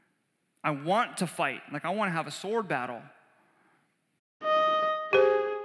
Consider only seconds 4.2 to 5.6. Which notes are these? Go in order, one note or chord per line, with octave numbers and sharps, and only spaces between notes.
D#5
G4 G#4 C5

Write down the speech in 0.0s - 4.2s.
I want to fight. Like, I want to have a sword battle.